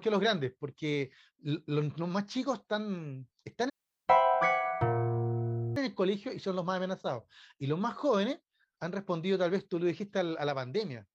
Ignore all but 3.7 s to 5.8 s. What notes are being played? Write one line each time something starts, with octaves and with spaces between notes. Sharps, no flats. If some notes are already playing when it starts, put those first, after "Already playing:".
C5 E5 F#5 G5 B5
D6 F#6 G#6 B6 C#7
A#2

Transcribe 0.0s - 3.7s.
qué los grandes? Porque los, más chicos están, están